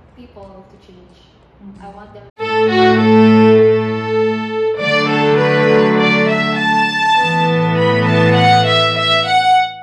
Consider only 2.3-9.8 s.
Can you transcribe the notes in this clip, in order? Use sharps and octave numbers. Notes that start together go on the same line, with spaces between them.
A2 A3 A4
F#4
A4
A4
D3 F#3 A3 D5
A4
B4
D5
E5
A5
A2 E3 B3
B5
A5
F#5
E5
E5
F#5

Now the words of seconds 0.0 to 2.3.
people to change. Mhm. I want their